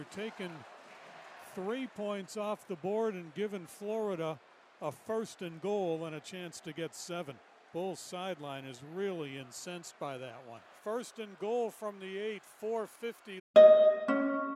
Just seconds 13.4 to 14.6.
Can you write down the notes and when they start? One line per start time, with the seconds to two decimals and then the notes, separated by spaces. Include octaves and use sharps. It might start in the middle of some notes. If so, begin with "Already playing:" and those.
13.56 D#5
14.08 C#4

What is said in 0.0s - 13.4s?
taking three points off the board and given Florida a first and goal and a chance to get seven. Bulls sideline is really incensed by that one. First and goal from the eight, 450